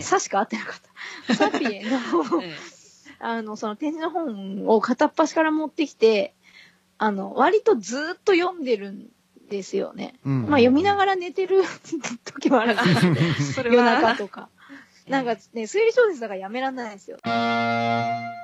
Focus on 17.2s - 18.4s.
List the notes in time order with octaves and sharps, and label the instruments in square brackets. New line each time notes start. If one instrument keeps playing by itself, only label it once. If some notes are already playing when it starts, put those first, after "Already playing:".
[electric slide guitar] A#2 A#3 [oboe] F5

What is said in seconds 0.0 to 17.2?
サしか合ってなかった。サピエの、ええ。あの、その展示の本を片っ端から持ってきて、あの、割とずーっと読んでるんですよね。うんまあ読みながら寝てる時もあるん夜 それは、中とか。なんかね、推理小説だからやめらんないですよ。